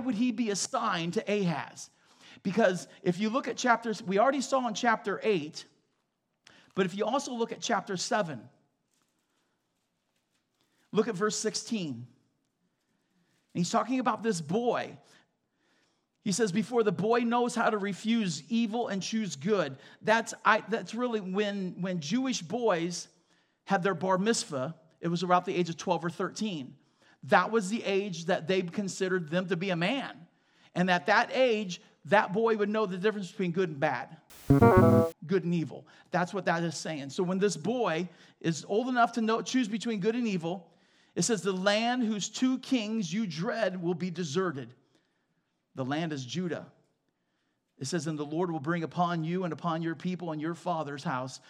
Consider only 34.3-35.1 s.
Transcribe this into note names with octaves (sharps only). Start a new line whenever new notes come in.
C#3
G#2 B2 A#3
F#3
G#2 B2 E3
E3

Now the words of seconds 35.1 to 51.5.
good and evil. That's what that is saying. So when this boy is old enough to know, choose between good and evil, it says, The land whose two kings you dread will be deserted. The land is Judah it says, And the Lord will bring upon you and upon your people and your father's house